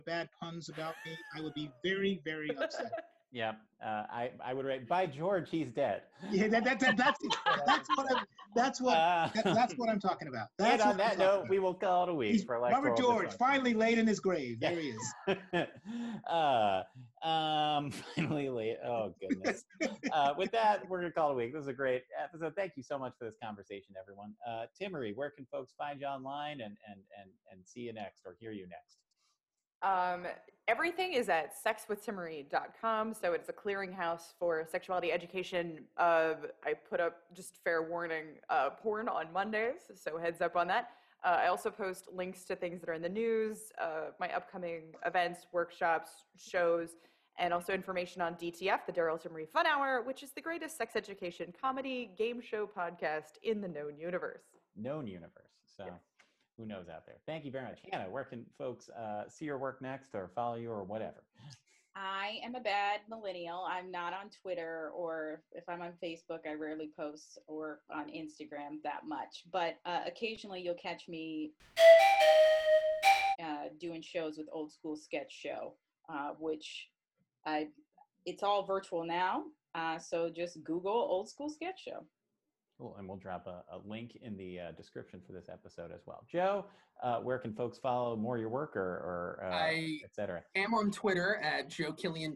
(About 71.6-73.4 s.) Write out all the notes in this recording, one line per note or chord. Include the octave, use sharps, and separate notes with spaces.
E5
G5
D#5
G5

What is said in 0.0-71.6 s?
bad puns about me, I would be very very upset. Yeah, uh, I I would write by George, he's dead. Yeah, that, that, that that's that's what I'm, that's what uh, that, that's what I'm talking about. That's and on that note, about. we will call it a week he's, for like Robert George finally laid in his grave. Yeah. There he is. uh, um, finally laid. Oh goodness. uh, with that, we're gonna call it a week. This is a great episode. Thank you so much for this conversation, everyone. Uh, Timaree, where can folks find you online and and and and see you next or hear you next? Um, everything is at sexwithtimaree.com. So it's a clearinghouse for sexuality education. Uh, I put up just fair warning uh, porn on Mondays. So heads up on that. Uh, I also post links to things that are in the news, uh, my upcoming events, workshops, shows, and also information on DTF, the Daryl Timaree Fun Hour, which is the greatest sex education comedy game show podcast in the known universe. Known universe. So. Yes who knows out there. Thank you very much. Hannah, where can folks uh, see your work next or follow you or whatever? I am a bad millennial. I'm not on Twitter or if I'm on Facebook, I rarely post or on Instagram that much. But uh, occasionally you'll catch me